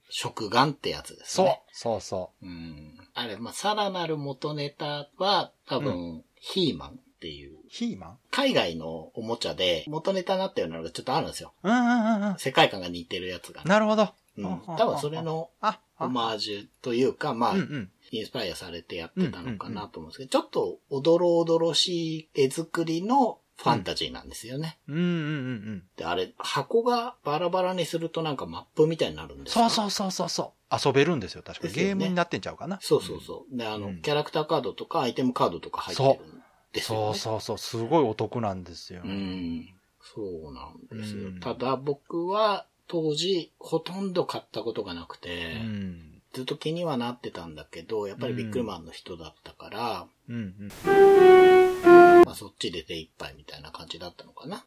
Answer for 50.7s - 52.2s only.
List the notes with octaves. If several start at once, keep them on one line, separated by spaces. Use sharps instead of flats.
G4
F#4
F4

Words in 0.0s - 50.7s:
食玩ってやつですそうね。。そうそうん。あれ、まあ、さらなる元ネタは、多分、ヒーマンっていう、う。ヒーマン？海外のおもちゃで元ネタになったようなのがちょっとあるんですよ。うんうんうんうん。世界観が似てるやつが、ね。なるほど。うん。多分それ、のあ、オマージュというか、まあ、うんうん。インスパイアされてやってたのかなと思うんですけど、ちょっとおどろおどろしい絵作りのファンタジーなんですよね。うんうんうんうん。で、あれ、箱がバラバラにするとなんかマップみたいになるんですそうそううそうそうそう。遊べるんですよ、確か。ですよねゲームになってんちゃうかな？そうそうそう。で、あの、うんキャラクターカードとかアイテムカードとか入ってるんですよ、ね。そうそうそう。すごいお得なんですよ。うん。そうなんですよ。うんただ僕は当時ほとんど買ったことがなくて、うん。ずっと気にはなってたんだけど、やっぱりビックリマンの人だったから、うんうん。